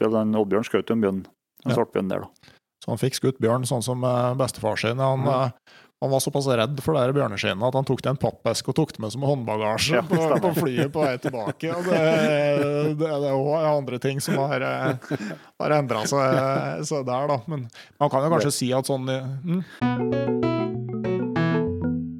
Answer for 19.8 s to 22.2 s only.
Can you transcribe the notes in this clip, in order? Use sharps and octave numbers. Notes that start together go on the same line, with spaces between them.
B2 B3
B3 F#4 A4
B2 C#4
B3 F#4 A4
B2 E4
A3 F#4
B2
A3 F#4
B2 F#3
B3 A4
B2 E3
B3 A4
F#2
E3 B3